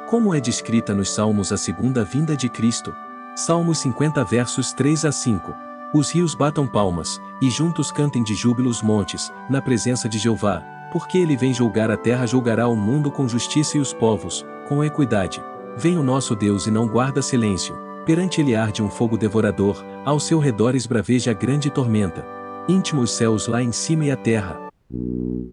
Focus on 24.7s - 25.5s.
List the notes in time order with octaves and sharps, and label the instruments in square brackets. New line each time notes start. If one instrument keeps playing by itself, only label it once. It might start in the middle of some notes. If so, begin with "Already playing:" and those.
[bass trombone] B1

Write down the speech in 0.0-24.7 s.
Como é descrita nos Salmos a segunda vinda de Cristo? Salmos 50 versos 3 a 5. Os rios batam palmas, e juntos cantem de júbilo os montes, na presença de Jeová, porque ele vem julgar a terra, julgará o mundo com justiça e os povos, com equidade. Vem o nosso Deus e não guarda silêncio. Perante ele arde um fogo devorador, ao seu redor esbraveja grande tormenta. Íntimo os céus lá em cima e a terra,